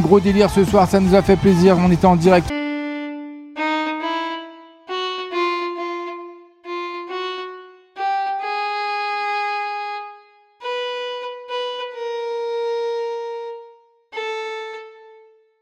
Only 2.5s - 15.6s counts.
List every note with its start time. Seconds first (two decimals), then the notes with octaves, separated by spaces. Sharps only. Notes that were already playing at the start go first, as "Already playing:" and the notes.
Already playing: D4
3.56 D#4
4.00 E4
4.88 F#4
5.32 F4
5.77 F4
6.65 F4
7.08 F#4
7.96 G4
8.41 G#4
10.61 B4
11.49 B4
11.93 A#4
14.13 A4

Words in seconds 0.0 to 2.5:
gros délire ce soir, ça nous a fait plaisir. On était en direct,